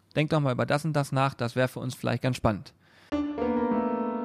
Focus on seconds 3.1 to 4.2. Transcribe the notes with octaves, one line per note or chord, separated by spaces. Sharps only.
D4
A#3
B3
A#3
A3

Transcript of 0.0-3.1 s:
denkt doch mal über das und das nach, das wäre für uns vielleicht ganz spannend.